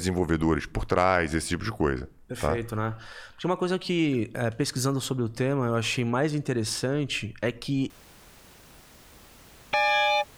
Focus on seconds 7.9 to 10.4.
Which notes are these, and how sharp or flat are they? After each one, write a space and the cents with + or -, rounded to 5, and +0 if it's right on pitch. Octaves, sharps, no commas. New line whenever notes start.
D5 +20 G#5 +0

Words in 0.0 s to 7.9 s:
desenvolvedores por trás, esse tipo de coisa. tá? Perfeito, né? Tinha uma coisa que, é, pesquisando sobre o tema, eu achei mais interessante é que